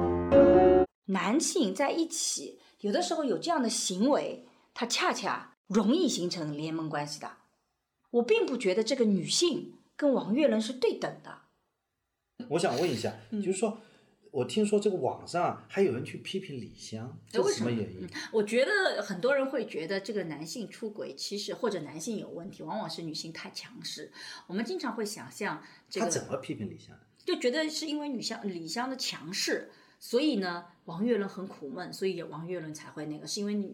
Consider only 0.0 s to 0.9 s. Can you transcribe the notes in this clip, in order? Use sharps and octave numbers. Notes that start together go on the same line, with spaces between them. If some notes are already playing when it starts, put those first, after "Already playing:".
Already playing: F2 F3
D2 D3 F3 C#4
F#4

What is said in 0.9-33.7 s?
男性在一起，有的时候有这样的行为，它恰恰容易形成联盟关系的。我并不觉得这个女性。跟王岳伦是对等的。我想问一下，就是说，我听说这个网上还有人去批评李湘，这是什么原因？我觉得很多人会觉得这个男性出轨，其实或者男性有问题，往往是女性太强势。我们经常会想象这个，他怎么批评李湘的？就觉得是因为女香李湘的强势，所以呢，王岳伦很苦闷，所以王岳伦才会那个，是因为